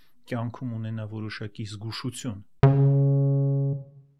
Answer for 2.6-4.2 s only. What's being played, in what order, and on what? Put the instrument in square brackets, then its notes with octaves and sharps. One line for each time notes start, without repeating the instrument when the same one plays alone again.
[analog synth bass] C#3